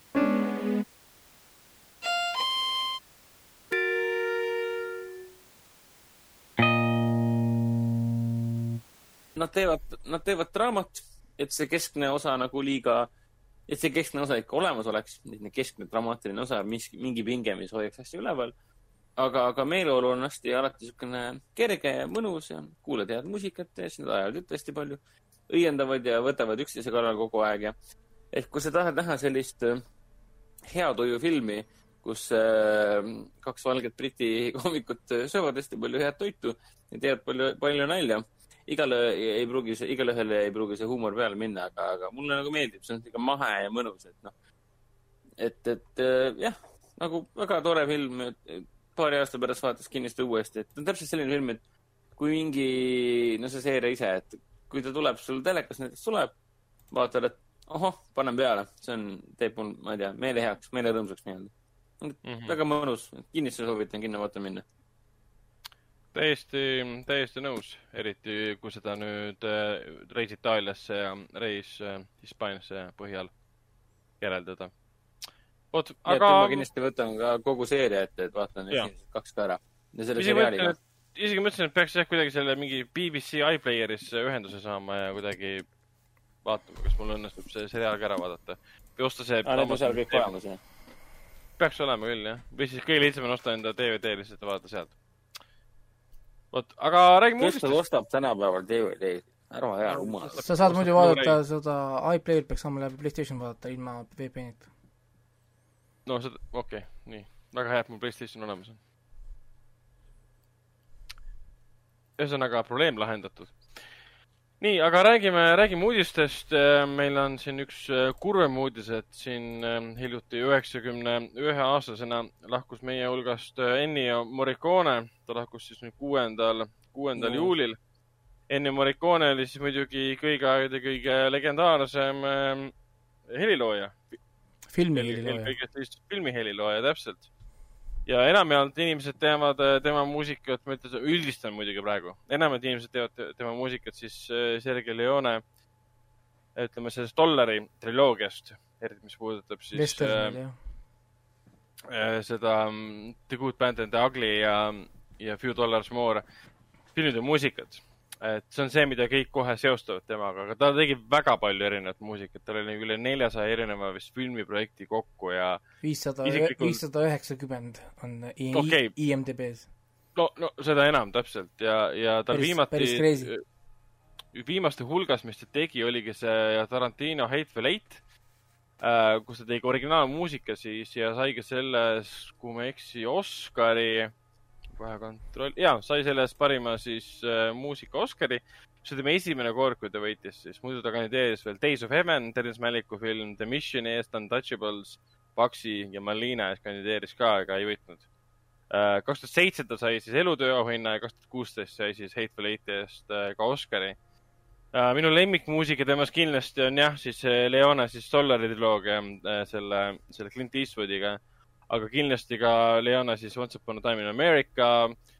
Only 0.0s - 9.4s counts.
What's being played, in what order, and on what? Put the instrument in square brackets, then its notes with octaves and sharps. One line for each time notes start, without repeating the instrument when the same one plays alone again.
[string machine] G#3 B3 [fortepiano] C#4 D4
[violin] F5
C6
[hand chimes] F#4 A6 D7 [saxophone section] A#4
[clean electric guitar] A#2 D#5